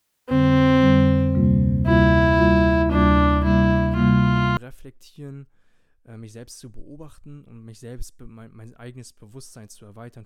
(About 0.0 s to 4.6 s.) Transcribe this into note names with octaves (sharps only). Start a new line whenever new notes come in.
F2 D3 G3 C4
F2 D3 G3
D2 C3 G3 A#3 F4
D2 C3 G3 A#3 E4 F4
D2 C3 G3 A#3 F4
D2 C3 G3 A#3 D4 F4
C3 G3 A#3 E4
C3 G3 A#3 F4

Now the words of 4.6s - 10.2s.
reflektieren, äh, mich selbst zu beobachten und mich selbst, mein, mein eigenes Bewusstsein zu erweitern